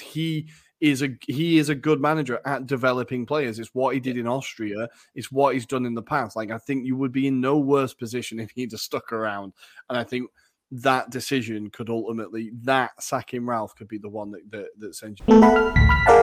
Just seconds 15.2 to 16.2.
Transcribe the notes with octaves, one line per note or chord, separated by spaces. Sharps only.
A3 B3 A4
A4 E5 F#5 B5
F6
A1 D2 B6
B5 F6 B6
G#4 A#4 D5 F5 F#5 A5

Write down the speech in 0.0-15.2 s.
He is a he is a good manager at developing players. It's what he did in Austria. It's what he's done in the past. Like I think you would be in no worse position if he'd have stuck around. And I think that decision could ultimately that sacking Ralph could be the one that that, that sends